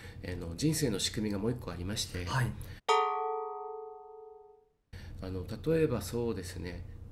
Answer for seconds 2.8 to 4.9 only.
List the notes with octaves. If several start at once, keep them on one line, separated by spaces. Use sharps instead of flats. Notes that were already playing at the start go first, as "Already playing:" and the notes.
G#4 A4 F#5 A5 A#5 D#6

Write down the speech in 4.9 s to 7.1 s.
あの例えばそうですね